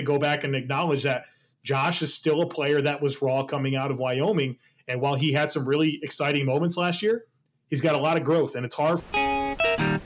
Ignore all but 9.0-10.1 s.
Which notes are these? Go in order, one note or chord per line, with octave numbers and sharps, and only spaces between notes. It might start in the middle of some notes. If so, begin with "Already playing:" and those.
C#4 G#4
A#4 E5
A#2 D#3 G3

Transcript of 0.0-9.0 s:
go back and acknowledge that Josh is still a player that was raw coming out of Wyoming. And while he had some really exciting moments last year, he's got a lot of growth. And it's hard